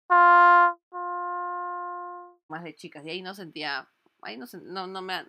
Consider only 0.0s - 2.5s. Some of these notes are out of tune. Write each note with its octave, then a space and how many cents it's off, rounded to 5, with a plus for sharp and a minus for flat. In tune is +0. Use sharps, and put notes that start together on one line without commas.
F4 +5
F4 +20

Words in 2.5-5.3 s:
más de chicas y ahí no sentía ahí no no, no me